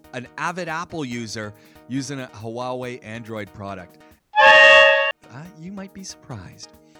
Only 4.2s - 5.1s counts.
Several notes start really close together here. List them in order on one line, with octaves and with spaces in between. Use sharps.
A5 D#5 C#5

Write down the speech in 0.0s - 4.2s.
An avid Apple user using a Huawei Android product.